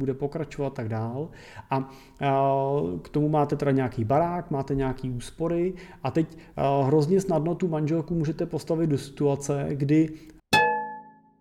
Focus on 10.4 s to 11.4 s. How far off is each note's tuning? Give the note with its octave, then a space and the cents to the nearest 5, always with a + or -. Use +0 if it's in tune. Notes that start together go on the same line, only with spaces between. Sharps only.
A5 -35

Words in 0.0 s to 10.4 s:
bude pokračovat a tak dál. A k tomu máte teda nějaký barák, máte nějaký úspory a teď hrozně snadno tu manželku můžete postavit do situace, kdy